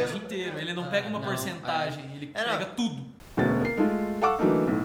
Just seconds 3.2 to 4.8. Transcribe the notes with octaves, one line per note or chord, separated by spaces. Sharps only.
E1 D2 B2 C#4 F#4 A6
A#3 C7
G#3 A3 F4
A4 F5 F#5 C#6 D6 E6
D3 E3 F#3 A3 A#3 D#4
B1 A2